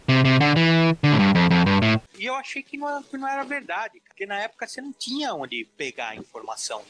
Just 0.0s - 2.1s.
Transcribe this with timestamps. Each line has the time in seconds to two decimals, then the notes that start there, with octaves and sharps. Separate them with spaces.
0.09 C3
0.25 C3
0.41 D3
0.56 E3
1.04 D3
1.12 A2
1.19 G2
1.35 F2
1.50 F2
1.66 G2
1.82 A2